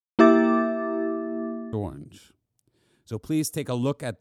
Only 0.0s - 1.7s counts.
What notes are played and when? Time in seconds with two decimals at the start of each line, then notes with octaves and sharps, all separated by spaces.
0.19 A#3 E4 G4 E5 D6 A6